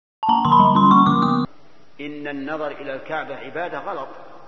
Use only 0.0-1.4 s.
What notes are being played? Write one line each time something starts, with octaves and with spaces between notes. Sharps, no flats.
A5
A#3 A#5
D3 C6
B5
G3
C#4 C6
A#3 C#6
D3 D6
B3 D#6